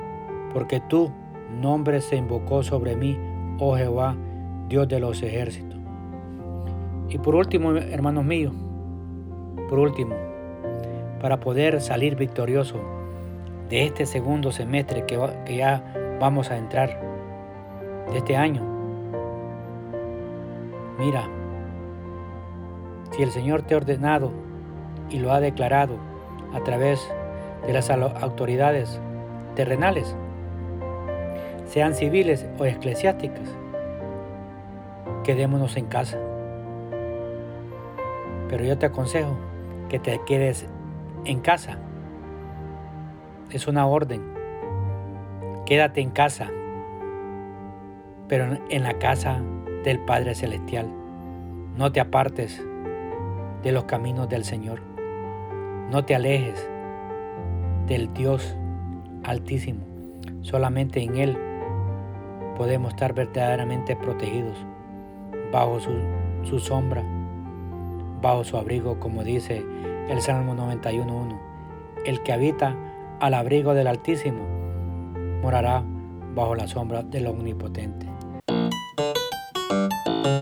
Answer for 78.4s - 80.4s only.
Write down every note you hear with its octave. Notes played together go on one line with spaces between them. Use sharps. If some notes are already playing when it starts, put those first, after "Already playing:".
A#1
B5
D3
B4
G5
F#4
G2
A5
A1
C#3